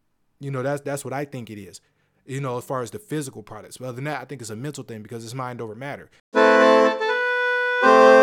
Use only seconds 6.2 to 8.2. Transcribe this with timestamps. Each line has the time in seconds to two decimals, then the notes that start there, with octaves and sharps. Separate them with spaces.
6.35 A3 C4 E4 A4 B4
6.59 A4
6.84 A4
7.00 A4
7.08 B4
7.82 A3 C4 G4 C5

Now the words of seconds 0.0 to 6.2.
you know, that's that's what I think it is. You know, as far as the physical products. But other than that, I think it's a mental thing because it's mind over matter.